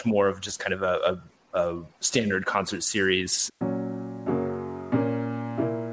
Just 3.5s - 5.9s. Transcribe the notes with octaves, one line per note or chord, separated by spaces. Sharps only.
A#2 F#3 C#4
F#2 C#3 F#3 A#3
A#2 A#3 C#4
A#2 A#3 E4